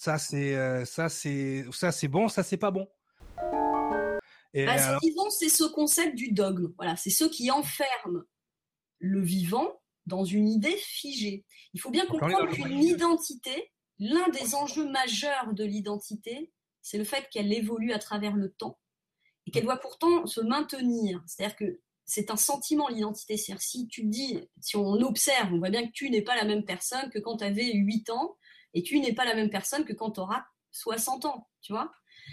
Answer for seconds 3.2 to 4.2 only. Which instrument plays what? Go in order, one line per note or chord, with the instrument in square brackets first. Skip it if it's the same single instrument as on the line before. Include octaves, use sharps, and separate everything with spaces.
[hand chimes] F4 D#5 F5
D4 A4 F5 F#5 G#5 A5
C#6 D6
A3 G#4 D5 A#5 F#6 G6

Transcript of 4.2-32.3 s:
Et bah, c'est ce concept du dogme. Voilà, c'est ceux qui enferment le vivant dans une idée figée. Il faut bien comprendre qu'une identité, l'un des enjeux majeurs de l'identité, c'est le fait qu'elle évolue à travers le temps et qu'elle doit pourtant se maintenir. C'est-à-dire que c'est un sentiment l'identité. C'est-à-dire si tu dis, si on observe, on voit bien que tu n'es pas la même personne que quand tu avais 8 ans et tu n'es pas la même personne que quand tu auras 60 ans, tu vois?